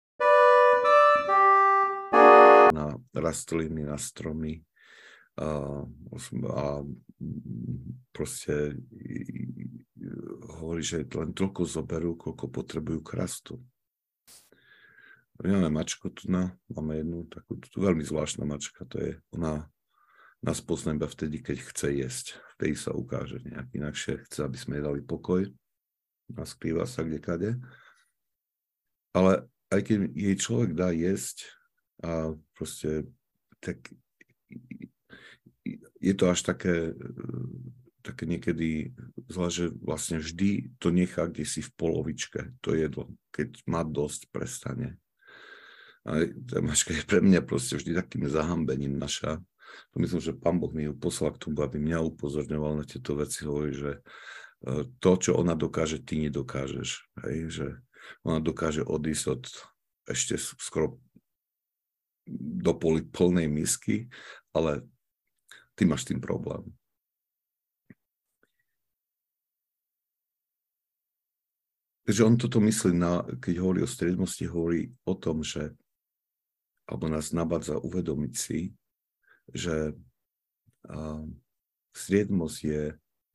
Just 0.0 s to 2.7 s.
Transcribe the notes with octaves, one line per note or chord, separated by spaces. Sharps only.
B4 D5
D5 D6 E6
G4
A#3 D4 F#4 G#4 D5 G#5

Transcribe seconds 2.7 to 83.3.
na rastliny, na stromy a, a proste hovorí, že len toľko zoberú, koľko potrebujú k rastu. My máme mačku tu na, máme jednu takú, tu veľmi zvláštna mačka, to je, ona nás pozná iba vtedy, keď chce jesť. Vtedy sa ukáže nejak inakšie, chce, aby sme jej dali pokoj a skrýva sa kde kade. Ale aj keď jej človek dá jesť a proste tak je to až také, také niekedy zle, že vlastne vždy to nechá kde si v polovičke, to jedlo. Keď má dosť, prestane. A tá mačka je pre mňa proste vždy takým zahambením naša. Myslím, že pán Boh mi ju poslal k tomu, aby mňa upozorňoval na tieto veci. Hovorí, že to, čo ona dokáže, ty nedokážeš. Hej? Že ona dokáže odísť od ešte skoro do poli plnej misky, ale ty máš tým problém. Takže on toto myslí, na, keď hovorí o striedmosti, hovorí o tom, že alebo nás nabádza uvedomiť si, že uh, striedmosť je